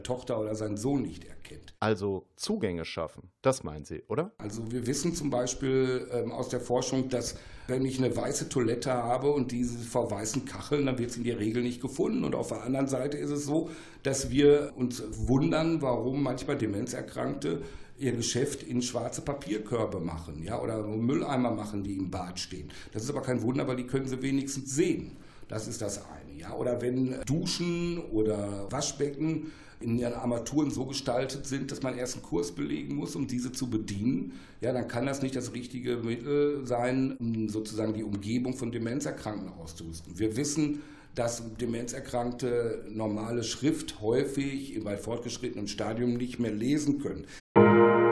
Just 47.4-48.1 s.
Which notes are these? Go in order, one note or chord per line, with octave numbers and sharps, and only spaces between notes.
A#2 G#3 A#4